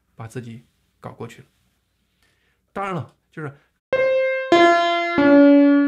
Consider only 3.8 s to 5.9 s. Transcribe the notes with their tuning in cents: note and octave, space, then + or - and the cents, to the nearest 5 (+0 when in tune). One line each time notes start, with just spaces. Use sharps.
C5 +5
F4 -35
C#4 +45